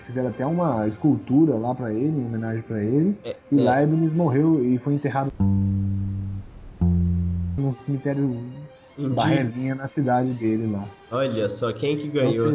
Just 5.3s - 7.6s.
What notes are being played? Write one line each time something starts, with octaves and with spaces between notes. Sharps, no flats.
G2
F2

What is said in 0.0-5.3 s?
fizeram até uma escultura lá pra ele, em homenagem pra ele. É, e é. Leibniz morreu e foi enterrado